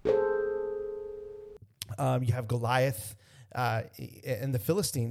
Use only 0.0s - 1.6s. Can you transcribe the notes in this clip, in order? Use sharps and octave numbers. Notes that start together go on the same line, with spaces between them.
G#4 A4 C5